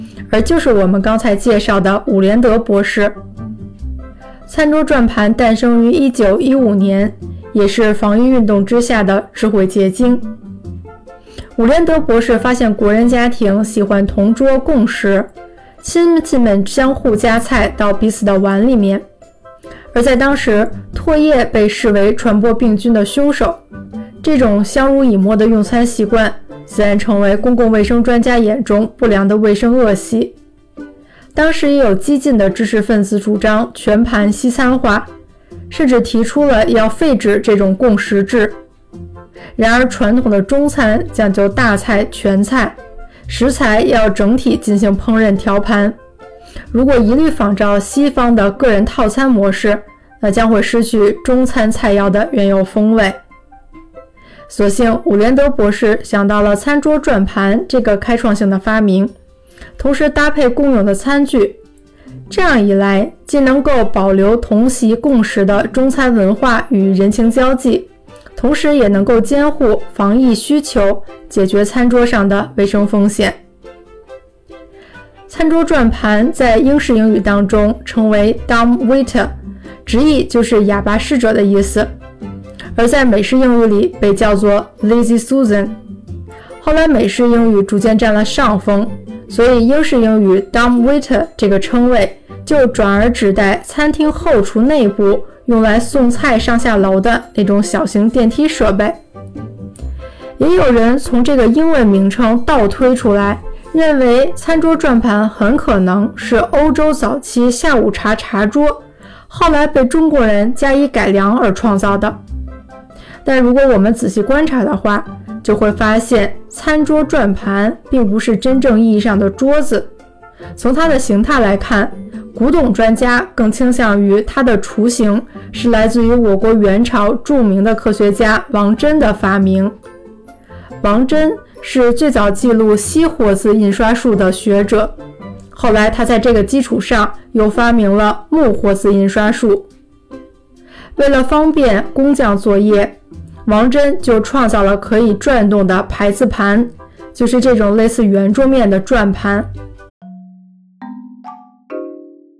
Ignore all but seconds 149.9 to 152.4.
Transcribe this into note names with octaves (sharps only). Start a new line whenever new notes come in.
F#3
G#3 B3 C4
F#5 G#5 A5 D6
D4 E4 F#4 G#4 C5 D#5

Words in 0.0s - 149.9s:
而就是我们刚才介绍的伍连德博士。餐桌转盘诞生于1915年，也是防疫运动之下的智慧结晶。伍连德博士发现国人家庭喜欢同桌共食，亲戚们相互夹菜到彼此的碗里面。而在当时，唾液被视为传播病菌的凶手，这种相濡以沫的用餐习惯，自然成为公共卫生专家眼中不良的卫生恶习。当时也有激进的知识分子主张全盘西餐化，甚至提出了要废止这种共食制。然而，传统的中餐讲究大菜全菜，食材要整体进行烹饪调盘。如果一律仿照西方的个人套餐模式，那将会失去中餐菜肴的原有风味。所幸，伍连德博士想到了餐桌转盘这个开创性的发明，同时搭配共用的餐具，这样一来，既能够保留同席共食的中餐文化与人情交际。同时也能够监护防疫需求，解决餐桌上的卫生风险。餐桌转盘在英式英语当中称为 dumb waiter，直译就是哑巴侍者的意思；而在美式英语里被叫做 lazy Susan。后来美式英语逐渐占了上风，所以英式英语 dumb waiter 这个称谓就转而指代餐厅后厨内部。用来送菜上下楼的那种小型电梯设备，也有人从这个英文名称倒推出来，认为餐桌转盘很可能是欧洲早期下午茶茶桌，后来被中国人加以改良而创造的。但如果我们仔细观察的话，就会发现餐桌转盘并不是真正意义上的桌子，从它的形态来看。古董专家更倾向于它的雏形是来自于我国元朝著名的科学家王真的发明。王真是最早记录西活字印刷术的学者，后来他在这个基础上又发明了木活字印刷术。为了方便工匠作业，王真就创造了可以转动的排字盘，就是这种类似圆桌面的转盘，